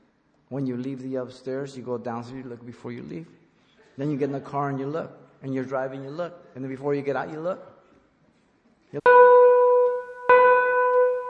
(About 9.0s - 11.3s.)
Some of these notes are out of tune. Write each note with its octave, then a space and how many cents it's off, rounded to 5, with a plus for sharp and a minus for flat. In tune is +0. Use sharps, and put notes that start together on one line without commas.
B4 +0
B4 +15